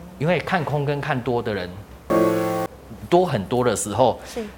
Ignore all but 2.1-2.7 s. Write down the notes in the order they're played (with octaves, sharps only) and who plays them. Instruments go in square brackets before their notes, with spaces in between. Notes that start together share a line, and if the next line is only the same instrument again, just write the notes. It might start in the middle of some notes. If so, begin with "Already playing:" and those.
Already playing: [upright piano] A2 F3 A3 D4 C#5 D#5